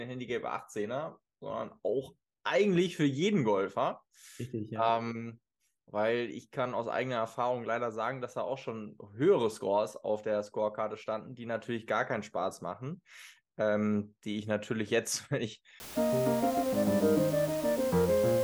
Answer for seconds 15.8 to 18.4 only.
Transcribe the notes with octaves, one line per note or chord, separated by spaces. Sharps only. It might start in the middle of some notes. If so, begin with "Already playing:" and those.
A#3 D#5
C3
A#3
C4 F5
C4 F5
C5
G#2 D5
G2 D5
D#4 A#4
D#3 C5
D#4 D5
D#4 D#5
A#3 D5
C4 C5
F2 A#4
G#3 C5
A#2